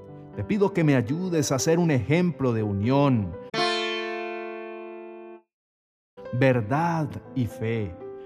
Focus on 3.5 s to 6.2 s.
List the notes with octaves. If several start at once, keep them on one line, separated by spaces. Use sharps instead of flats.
A3 F4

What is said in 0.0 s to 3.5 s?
Te pido que me ayudes a ser un ejemplo de unión,